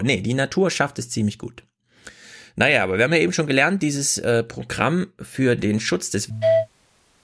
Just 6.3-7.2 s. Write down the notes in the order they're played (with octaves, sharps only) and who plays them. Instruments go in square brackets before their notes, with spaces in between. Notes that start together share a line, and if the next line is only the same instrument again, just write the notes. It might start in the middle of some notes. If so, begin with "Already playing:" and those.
Already playing: [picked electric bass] A2 A3
[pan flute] E5